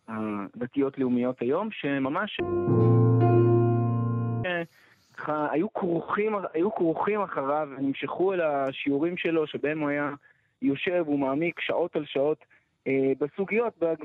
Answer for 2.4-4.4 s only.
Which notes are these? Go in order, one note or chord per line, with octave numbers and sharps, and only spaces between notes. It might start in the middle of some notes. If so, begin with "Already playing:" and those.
Already playing: G2 C4 F4
A#2 F3 A3 C4
F4